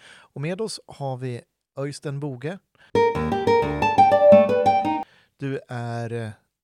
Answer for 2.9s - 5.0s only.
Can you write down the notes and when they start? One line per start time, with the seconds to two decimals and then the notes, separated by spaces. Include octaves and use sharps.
2.95 A#4
3.15 D#2
3.32 G4
3.47 A#4
3.62 D2
3.82 A5
3.98 G5
4.11 D5
4.32 A3
4.49 B4
4.66 G5
4.85 D#4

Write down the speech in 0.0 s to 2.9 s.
Och med oss har vi Öystein Boge.